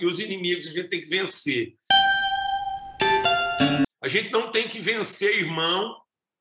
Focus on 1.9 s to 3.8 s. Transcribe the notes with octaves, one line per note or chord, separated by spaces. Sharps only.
G5
G4 A5
F5
D3 C#4